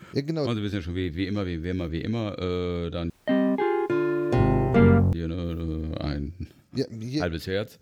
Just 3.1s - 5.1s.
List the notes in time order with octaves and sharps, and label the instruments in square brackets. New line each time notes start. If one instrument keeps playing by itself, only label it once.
[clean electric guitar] G3 C4 D#5
F4 G4 G#4
[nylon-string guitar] D3 [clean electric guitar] F4
[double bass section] G#1 [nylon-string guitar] C3
[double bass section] F#1 [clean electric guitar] G3 A#4 F5 [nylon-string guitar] A#3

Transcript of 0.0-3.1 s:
Ja, genau. Und Sie wissen ja schon, wie, wie immer, wie, wie immer, wie immer, äh, dann